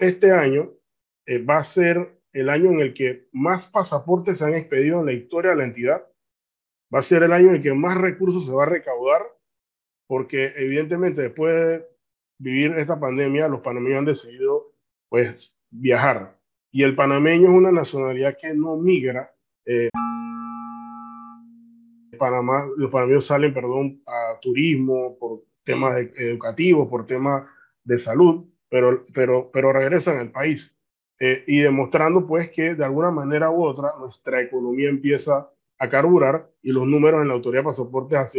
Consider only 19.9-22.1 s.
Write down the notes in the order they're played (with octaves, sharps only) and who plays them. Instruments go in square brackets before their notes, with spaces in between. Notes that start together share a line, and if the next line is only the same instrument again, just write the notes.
[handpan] A#3 [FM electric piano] G#5 D6 E6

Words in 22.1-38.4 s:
Panamá, los panameños salen, perdón, a turismo por temas educativos, por temas de salud, pero, pero, pero regresan al país. Eh, y demostrando pues que de alguna manera u otra nuestra economía empieza a carburar y los números en la autoridad de pasaportes así